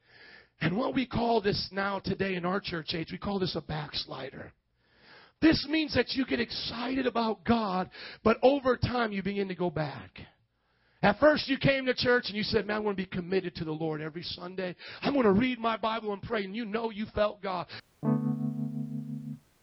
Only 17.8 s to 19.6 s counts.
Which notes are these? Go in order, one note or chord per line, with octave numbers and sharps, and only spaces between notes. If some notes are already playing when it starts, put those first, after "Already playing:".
D3 A3 B3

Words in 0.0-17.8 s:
And what we call this now today in our church age, we call this a backslider. This means that you get excited about God, but over time you begin to go back. At first, you came to church and you said, Man, I'm going to be committed to the Lord every Sunday. I'm going to read my Bible and pray. And you know you felt God.